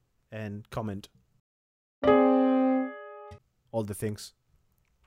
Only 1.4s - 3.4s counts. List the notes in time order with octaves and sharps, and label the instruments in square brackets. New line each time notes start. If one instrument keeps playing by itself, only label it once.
[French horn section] C4 [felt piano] G#4 D5